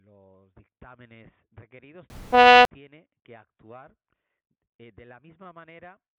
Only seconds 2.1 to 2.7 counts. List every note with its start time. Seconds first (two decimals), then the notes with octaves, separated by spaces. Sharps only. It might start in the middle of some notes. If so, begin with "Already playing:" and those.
2.34 B3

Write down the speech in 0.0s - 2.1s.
los dictámenes requeridos,